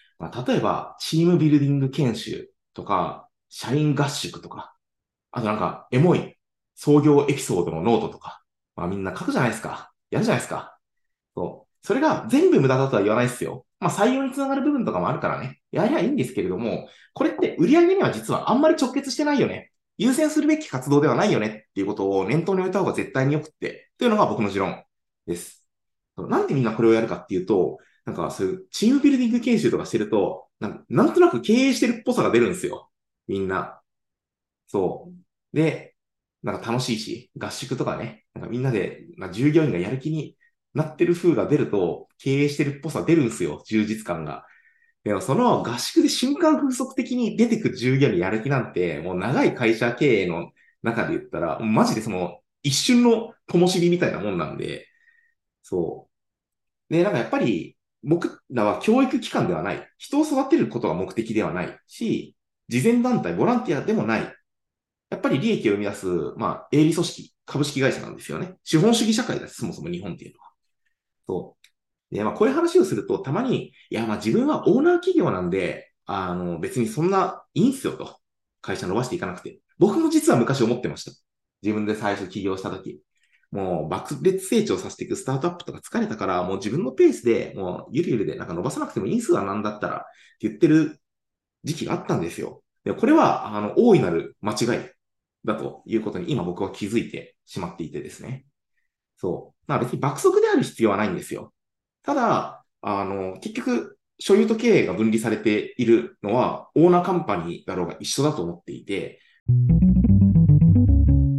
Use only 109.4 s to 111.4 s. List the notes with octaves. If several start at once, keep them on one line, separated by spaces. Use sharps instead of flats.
B2
B1 E3
F#3
B1
F#3
A#3
G2 G3
G3
G1
E3
G1 D3
E3
G2
B3
C#2 C#4
C#3 C#4